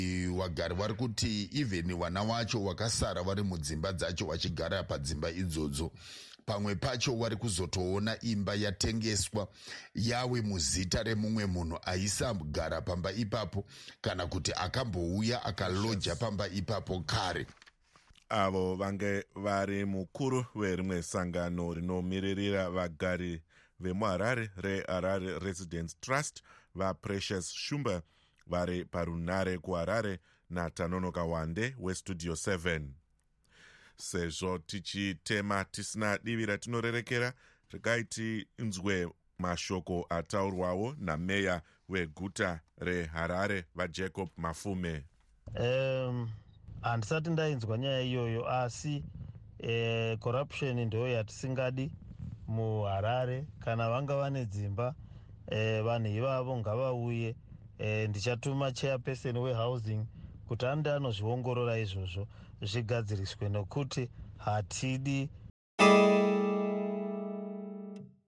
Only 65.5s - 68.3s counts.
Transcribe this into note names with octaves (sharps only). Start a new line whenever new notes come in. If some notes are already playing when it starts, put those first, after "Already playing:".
G3 A3 E4 G#4 D5 D#5